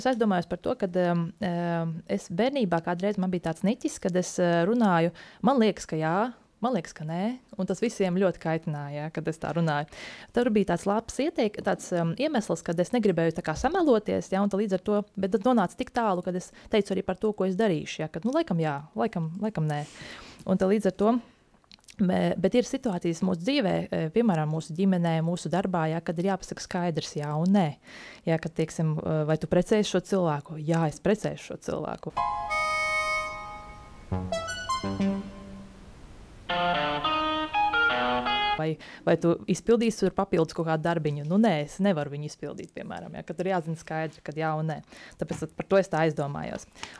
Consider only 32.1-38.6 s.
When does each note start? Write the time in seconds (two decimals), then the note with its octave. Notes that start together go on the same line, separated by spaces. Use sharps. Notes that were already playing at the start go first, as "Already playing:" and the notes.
32.17 F5 G#5 B5 C6
32.50 D#5 C#7
34.12 F#2
34.32 E5
34.48 F#6
34.69 C6
34.83 G2
35.00 G3
36.50 F3
36.74 D3
37.04 D#4
37.55 G#5
37.74 A#4
37.90 B2
38.27 G#4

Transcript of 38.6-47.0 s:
Vai, vai tu izpildīsi tur papildus kaut kādu darbiņu? Nu, nē, es nevaru viņu izpildīt, piemēram, jā, kad ir jāzina skaidri, kad jā un nē. Tāpēc par to es tā aizdomājos.